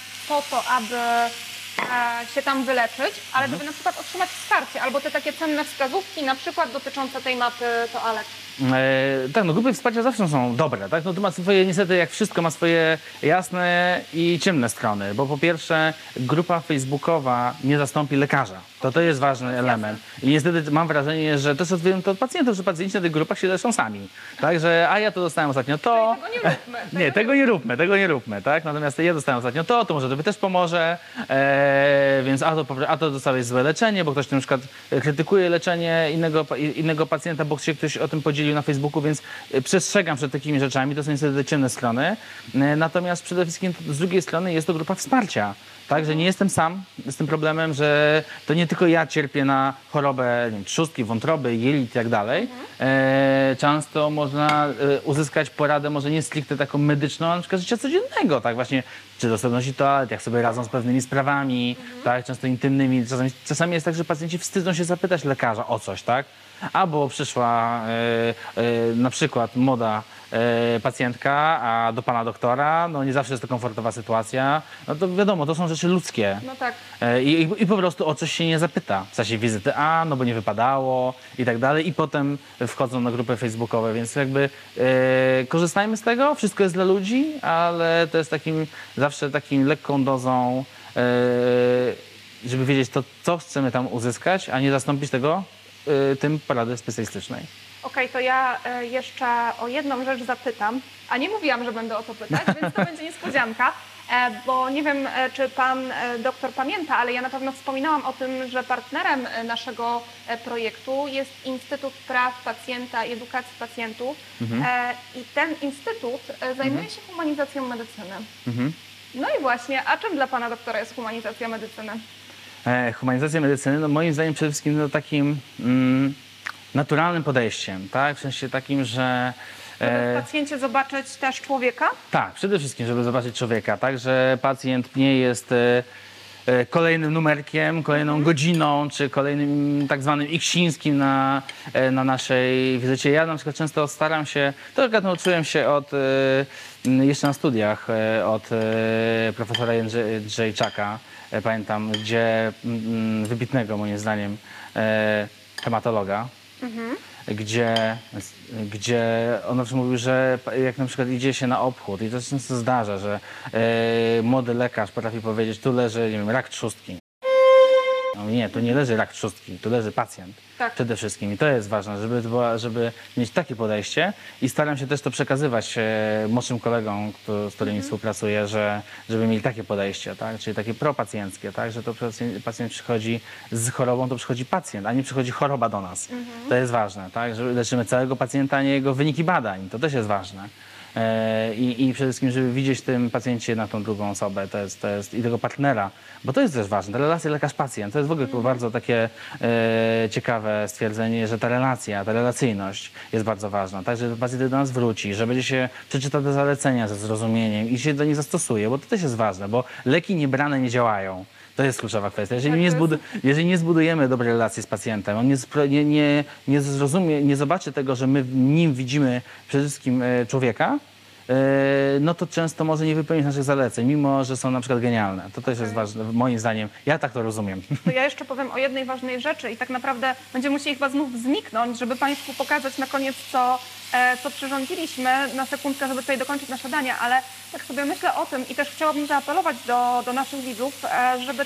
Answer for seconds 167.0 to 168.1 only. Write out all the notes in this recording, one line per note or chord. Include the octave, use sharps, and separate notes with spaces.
C5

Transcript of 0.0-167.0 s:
po to, aby się tam wyleczyć, ale żeby na przykład otrzymać wsparcie albo te takie cenne wskazówki, na przykład dotyczące tej mapy toalet. E, tak, no grupy wsparcia zawsze są dobre, tak? No to ma swoje, niestety jak wszystko ma swoje jasne i ciemne strony, bo po pierwsze grupa facebookowa nie zastąpi lekarza. To to jest ważny element. I niestety mam wrażenie, że też od wielu to od pacjentów, że pacjenci na tych grupach się leczą sami. Także, a ja to dostałem ostatnio to. Tego nie róbmy. Nie, tego nie róbmy, tego nie róbmy, tak? Natomiast ja dostałem ostatnio to, to może tobie też pomoże, e, więc a to, a to dostałeś złe leczenie, bo ktoś na przykład e, krytykuje leczenie innego, innego pacjenta, bo się ktoś o tym podzielił na Facebooku, więc e, przestrzegam przed takimi rzeczami, to są niestety te ciemne strony. Natomiast przede wszystkim z drugiej strony jest to grupa wsparcia. Tak, że nie jestem sam z tym problemem, że to nie tylko ja cierpię na chorobę wiem, trzustki, wątroby, jelit i tak dalej. E, często można e, uzyskać poradę może nie stricte taką medyczną, ale na przykład życia codziennego, tak właśnie, czy dostępności toalet, jak sobie radzą z pewnymi sprawami, tak, często intymnymi. Czasami, czasami jest tak, że pacjenci wstydzą się zapytać lekarza o coś, tak? Albo przyszła e, e, na przykład młoda e, pacjentka, a do pana doktora, no nie zawsze jest to komfortowa sytuacja. No to wiadomo, to są rzeczy ludzkie. No tak. E, I, i, I po prostu o coś się nie zapyta. W czasie wizyty, a no bo nie wypadało i tak dalej. I potem wchodzą na grupy facebookowe, więc jakby e, korzystajmy z tego. Wszystko jest dla ludzi, ale to jest takim zawsze takim lekką dozą, e, żeby wiedzieć to, co chcemy tam uzyskać, a nie zastąpić tego e, tym porady specjalistycznej. Okej, to ja e, jeszcze o jedną rzecz zapytam, a nie mówiłam, że będę o to pytać, więc to będzie niespodzianka, e, bo nie wiem, e, czy pan doktor pamięta, ale ja na pewno wspominałam o tym, że partnerem naszego projektu jest Instytut Praw Pacjenta i Edukacji Pacjentów E, i ten instytut zajmuje się humanizacją medycyny. Mhm. No i właśnie, a czym dla pana doktora jest humanizacja medycyny? Humanizacja medycyny, no moim zdaniem przede wszystkim no, takim mm, naturalnym podejściem, tak? W sensie takim, że Żeby e, w pacjencie zobaczyć też człowieka? tak, przede wszystkim, żeby zobaczyć człowieka, tak? Że pacjent nie jest e, e, kolejnym numerkiem, kolejną godziną, czy kolejnym tak zwanym iksińskim na, e, na naszej wizycie. Ja na przykład często staram się, to akurat nauczyłem się od, e, jeszcze na studiach, e, od e, profesora Jędrzej- Jędrzejczaka, e, pamiętam, gdzie wybitnego moim zdaniem e, hematologa, gdzie, gdzie on zawsze mówił, że jak na przykład idzie się na obchód i to się często zdarza, że e, młody lekarz potrafi powiedzieć, tu leży, nie wiem, rak trzustki.